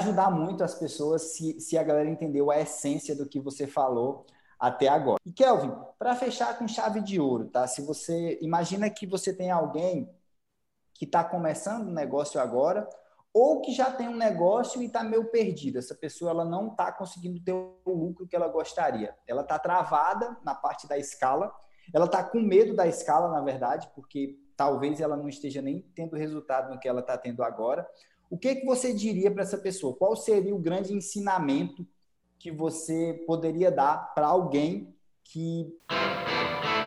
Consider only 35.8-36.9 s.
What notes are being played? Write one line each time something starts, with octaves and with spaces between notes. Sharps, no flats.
E3 G3 C4 F4
E2 D3 G3 B3 D4
D3 A3 E4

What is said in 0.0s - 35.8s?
ajudar muito as pessoas se, se a galera entendeu a essência do que você falou até agora. E Kelvin, para fechar com chave de ouro, tá? Se você imagina que você tem alguém que está começando um negócio agora, ou que já tem um negócio e está meio perdido. Essa pessoa ela não está conseguindo ter o lucro que ela gostaria. Ela está travada na parte da escala. Ela está com medo da escala, na verdade, porque talvez ela não esteja nem tendo resultado no que ela está tendo agora. O que, que você diria para essa pessoa? Qual seria o grande ensinamento que você poderia dar para alguém que